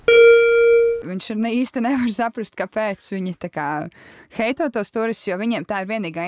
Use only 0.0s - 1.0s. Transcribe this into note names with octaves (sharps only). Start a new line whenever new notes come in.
A#4